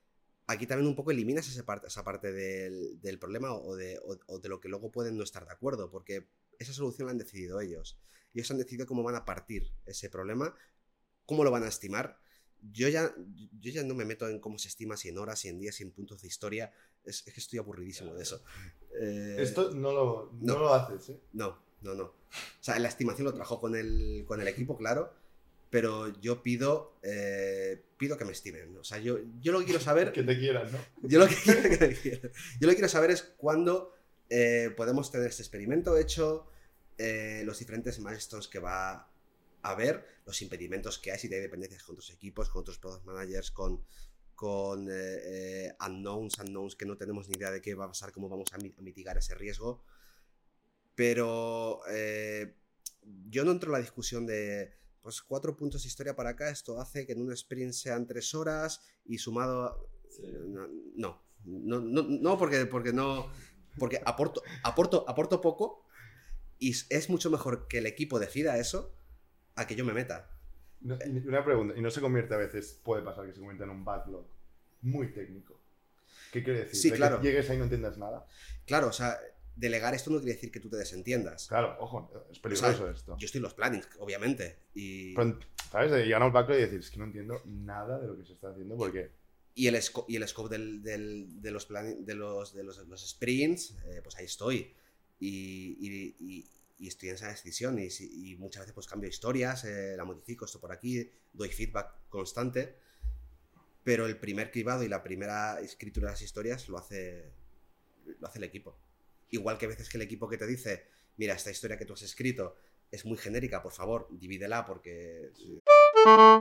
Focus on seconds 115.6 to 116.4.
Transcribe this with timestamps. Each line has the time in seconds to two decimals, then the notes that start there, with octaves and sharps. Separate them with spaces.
115.69 D5
115.95 A4
116.05 A3
116.16 A3